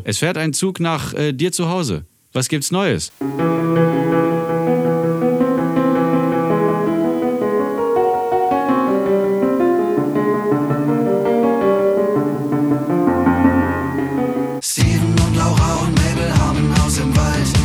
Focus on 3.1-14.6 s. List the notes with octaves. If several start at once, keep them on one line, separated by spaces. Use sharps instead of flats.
C#3
E3
E3
E3
C#3
E3
E3
E3
B3
E3
E3
B3
C4
E3
C4
E3
C4
E3
G#3
G#3
E4
B3
B3
G#3
C#4
A#4
F#4
A#4
F#4
C#4
C4
G3
G3
G3
C4
F4
G#3
D3
G#3
G#3
D3
D3
A#3
G3
A#3
C#4
G3
G3
G#3
D3
D3
D3
D3
F3
F2
F2
F2
C#3
C#3
C#3
B3
C#3